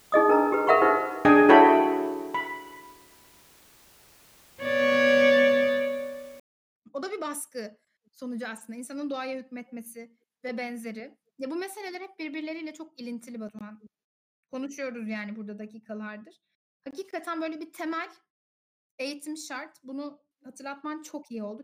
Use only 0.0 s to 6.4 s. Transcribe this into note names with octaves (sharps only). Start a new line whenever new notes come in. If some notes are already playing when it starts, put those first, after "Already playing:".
D#4 G#4 D#5 D#6
D4 A#4 B4 A#5
G4 B4
G#4 A#4 E5 F#5 B5 C#6
D#4 G4 B4 C5
D4 G#4 D#5 G5 G#5
E4 F#4 A4 C#5 G5 B5
B5
B3 C#5 D5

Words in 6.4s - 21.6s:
O da bir baskı sonucu aslında. İnsanın doğaya hükmetmesi ve benzeri. Ya, bu meseleler hep birbirleriyle çok ilintili Batuhan. Konuşuyoruz yani burada dakikalardır. Hakikaten böyle bir temel eğitim şart. Bunu hatırlatman çok iyi oldu.